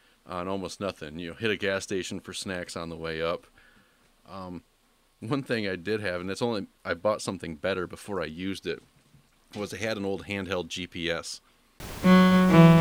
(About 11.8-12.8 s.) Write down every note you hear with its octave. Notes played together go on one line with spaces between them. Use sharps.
F#3
E3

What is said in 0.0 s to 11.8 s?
on almost nothing. You know, hit a gas station for snacks on the way up. Um, one thing I did have, and it's only I bought something better before I used it, was I had an old handheld GPS,